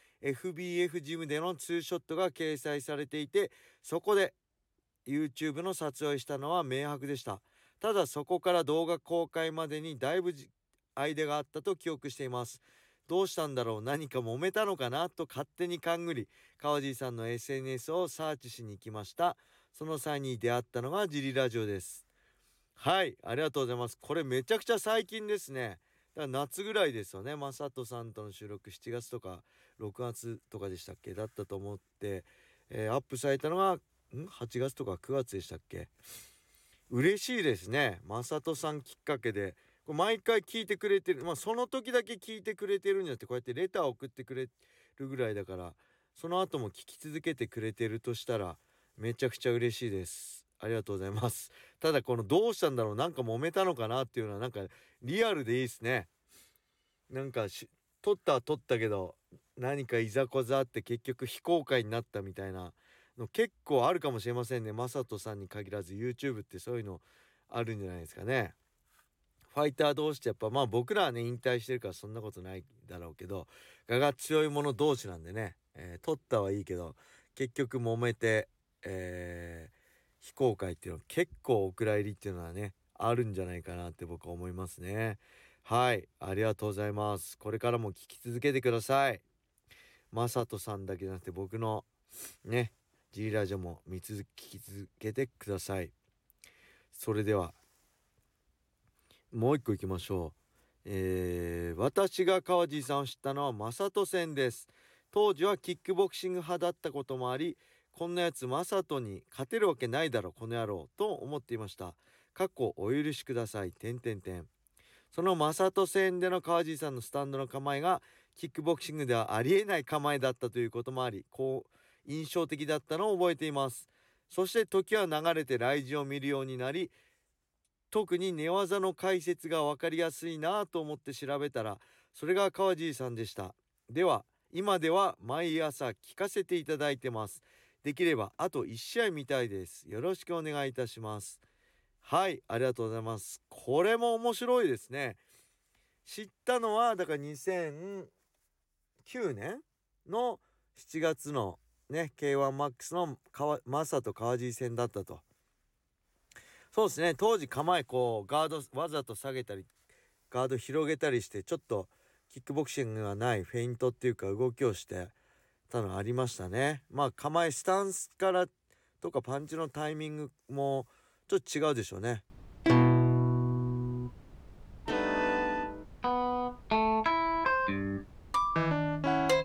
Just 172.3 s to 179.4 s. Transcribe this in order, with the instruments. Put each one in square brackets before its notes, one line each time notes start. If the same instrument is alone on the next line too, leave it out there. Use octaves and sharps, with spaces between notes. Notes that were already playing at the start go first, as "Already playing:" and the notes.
[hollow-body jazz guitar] B2 E4
[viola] G3 B4 [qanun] A3 D#4 [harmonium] B3 D4 [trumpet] A5
[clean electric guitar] B3
A3
E4
C5
G2
[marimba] B5 [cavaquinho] D6
[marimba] D#3 [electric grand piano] E3
[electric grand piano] D4
C#4 E4 F#5
[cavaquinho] E4 C5